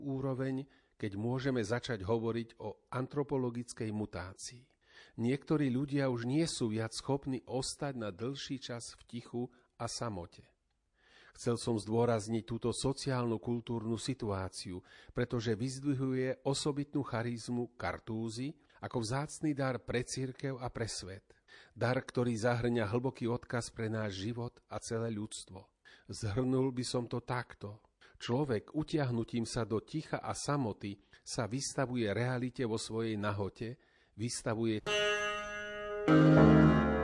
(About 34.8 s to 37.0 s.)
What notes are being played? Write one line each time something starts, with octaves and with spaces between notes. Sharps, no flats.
G#3
F2 D#3
D2